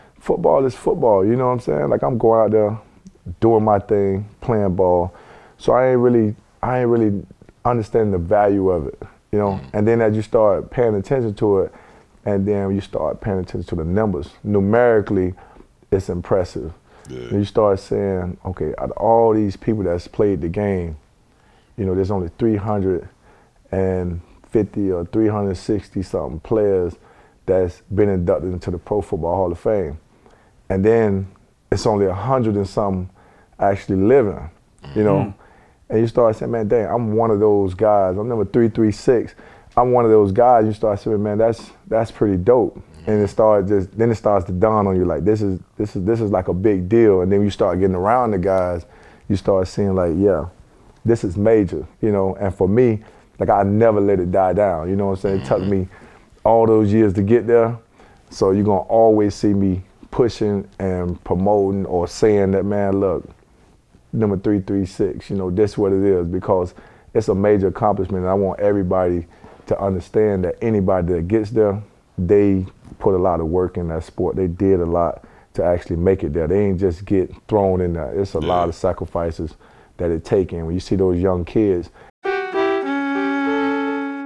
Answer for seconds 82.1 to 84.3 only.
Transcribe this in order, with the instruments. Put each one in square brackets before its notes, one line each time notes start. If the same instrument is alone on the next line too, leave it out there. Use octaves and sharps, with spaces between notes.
[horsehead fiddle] F#4 [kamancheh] G4
[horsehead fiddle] E4 [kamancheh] G4
[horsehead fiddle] C#4
[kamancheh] G4
A4